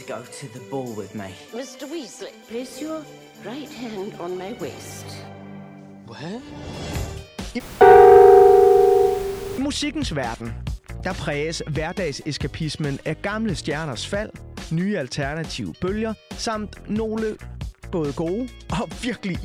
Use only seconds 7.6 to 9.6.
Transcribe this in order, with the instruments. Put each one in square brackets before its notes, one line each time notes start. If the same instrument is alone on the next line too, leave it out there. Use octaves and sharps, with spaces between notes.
[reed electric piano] G4 G#4 A#4 F#5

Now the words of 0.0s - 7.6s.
to go to the ball with me. Mr. Weasley, place your right hand on my waist. What? I